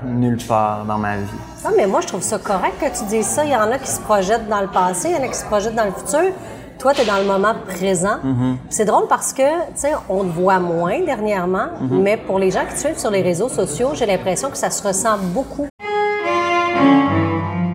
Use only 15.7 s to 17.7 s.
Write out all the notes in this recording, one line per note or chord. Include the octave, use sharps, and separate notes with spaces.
G#4
F4 D5
D3 C#4
G2 E3
F3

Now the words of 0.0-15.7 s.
nulle part dans ma vie. Non, mais moi, je trouve ça correct que tu dises ça. Il y en a qui se projettent dans le passé, il y en a qui se projettent dans le futur. Toi, tu es dans le moment présent. C'est drôle parce que, tu sais, on te voit moins dernièrement, mais pour les gens qui te suivent sur les réseaux sociaux, j'ai l'impression que ça se ressent beaucoup